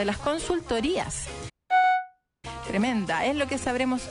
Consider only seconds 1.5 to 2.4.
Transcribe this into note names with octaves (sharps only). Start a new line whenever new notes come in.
F#5